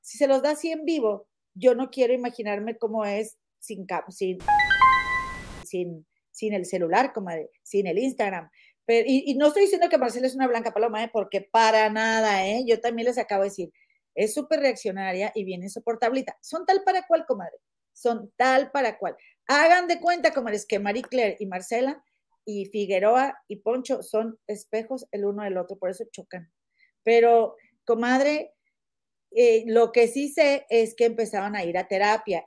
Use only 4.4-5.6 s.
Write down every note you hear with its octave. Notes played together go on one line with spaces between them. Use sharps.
G#5
B6
G6
C6
B6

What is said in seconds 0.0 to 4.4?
si se los da así en vivo, yo no quiero imaginarme cómo es sin, sin,